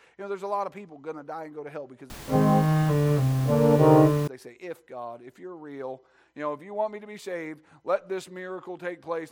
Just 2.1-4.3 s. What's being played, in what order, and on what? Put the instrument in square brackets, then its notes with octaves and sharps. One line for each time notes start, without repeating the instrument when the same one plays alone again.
[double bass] D#3 [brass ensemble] G#3 C4
[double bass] D3
C3
[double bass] D3 [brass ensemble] A#3 D4
[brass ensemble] C3 D#3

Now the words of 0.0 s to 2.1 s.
You know, there's a lot of people going to die and go to hell because